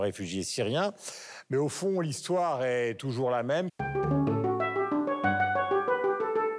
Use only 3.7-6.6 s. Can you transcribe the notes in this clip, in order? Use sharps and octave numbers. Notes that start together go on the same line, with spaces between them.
C#2 C#3 G5
G4
D2 D3
C#4
A2 A3 A4
F#4
E5
G4
D4
C#5
G2 G3 F#5
F#5
C#5
G4
B4
G4
A4
A4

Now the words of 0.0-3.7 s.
réfugié syrien. Mais au fond, l'histoire est toujours la même.